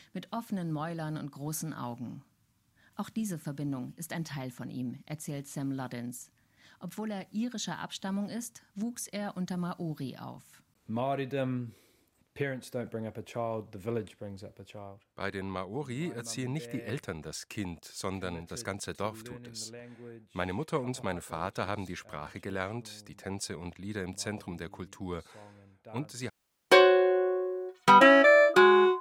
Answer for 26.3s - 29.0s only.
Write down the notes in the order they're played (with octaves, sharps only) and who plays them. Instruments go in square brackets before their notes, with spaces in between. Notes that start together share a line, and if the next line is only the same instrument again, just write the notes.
[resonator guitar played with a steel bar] F#4 C5 C#5
G3 B3
[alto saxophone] C#4 [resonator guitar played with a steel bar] E4
[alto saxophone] D5
[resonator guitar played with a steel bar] G#3 [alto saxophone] F#4